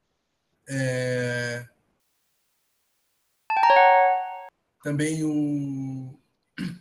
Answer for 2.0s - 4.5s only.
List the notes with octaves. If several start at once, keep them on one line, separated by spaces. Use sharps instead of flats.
A5
G5
A#5
C#5
F#5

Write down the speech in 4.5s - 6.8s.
também o